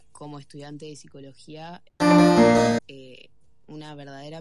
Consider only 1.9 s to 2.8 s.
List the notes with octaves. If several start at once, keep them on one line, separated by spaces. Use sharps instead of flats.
F3 D4
F3
A#2 A#3
D#4